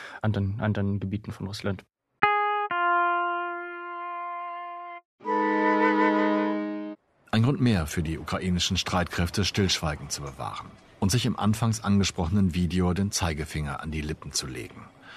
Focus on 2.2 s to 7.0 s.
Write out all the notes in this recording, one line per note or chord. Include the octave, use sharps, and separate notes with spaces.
G#4
F4
G#3 D#4 A4 B4 B5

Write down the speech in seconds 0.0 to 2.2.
anderen, anderen Gebieten von Russland.